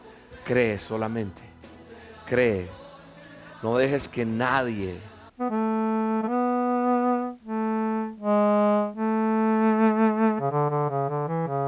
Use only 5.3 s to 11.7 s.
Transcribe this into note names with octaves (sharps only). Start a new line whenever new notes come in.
B3
A3
A3
B3
A3
G#3
A3
C#3
D3
D3
C#3
D3
E3
C#3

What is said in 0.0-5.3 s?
Cree solamente. Cree. No dejes que nadie,